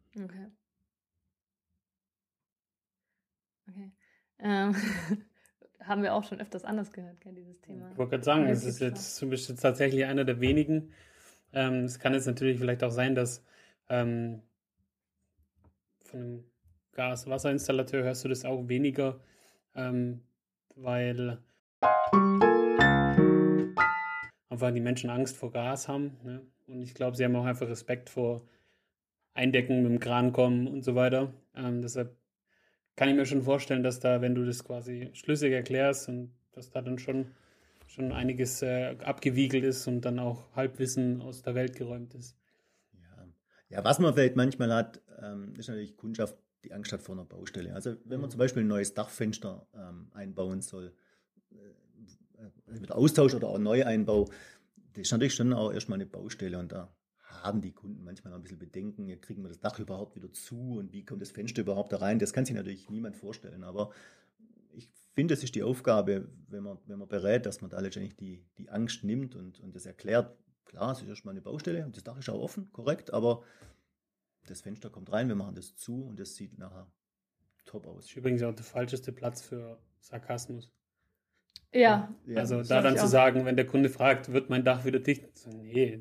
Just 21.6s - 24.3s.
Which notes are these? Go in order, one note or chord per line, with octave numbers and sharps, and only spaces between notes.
D#5 F5 F#5 G#5 C6
G3 C#6
A#3 F4 A4 G#5
C#2 A6
D#3 F#3
A5 D#6 F6 B6